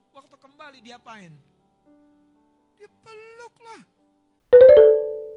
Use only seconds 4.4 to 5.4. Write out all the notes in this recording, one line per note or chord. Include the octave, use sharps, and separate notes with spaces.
B4
C5
D5
A4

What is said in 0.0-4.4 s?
Waktu kembali diapain? Dipeluk lah.